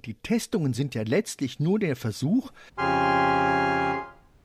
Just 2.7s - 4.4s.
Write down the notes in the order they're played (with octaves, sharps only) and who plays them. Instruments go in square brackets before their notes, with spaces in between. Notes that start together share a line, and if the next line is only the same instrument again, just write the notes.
[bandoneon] F2 C#3 G4 G#5 C6 F6